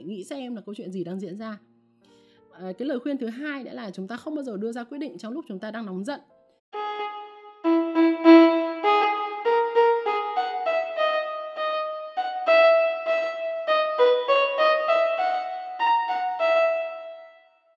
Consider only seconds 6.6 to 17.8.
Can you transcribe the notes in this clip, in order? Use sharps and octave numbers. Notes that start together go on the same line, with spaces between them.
G#4
E4
E4
E4
G#4
A#4
A#4
G#4
F#5
E5
D#5
D#5
F#5
E5
E5
D#5
B4
C#5
D#5
E5
F#5
A#5
F#5
E5